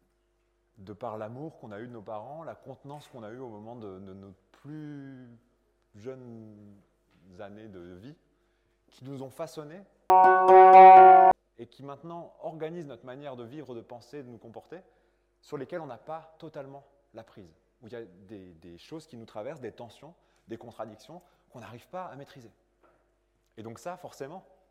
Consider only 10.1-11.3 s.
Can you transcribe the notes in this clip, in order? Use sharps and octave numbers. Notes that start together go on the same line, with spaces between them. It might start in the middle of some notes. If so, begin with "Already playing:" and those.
Already playing: F#3
F#4
F#3
F#3
F4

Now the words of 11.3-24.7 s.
et qui maintenant organisent notre manière de vivre, de penser, de nous comporter, sur lesquelles on n'a pas totalement la prise où il y a des, choses qui nous traversent, des tensions, des contradictions qu'on n'arrive pas à maîtriser. Et donc ça, forcément,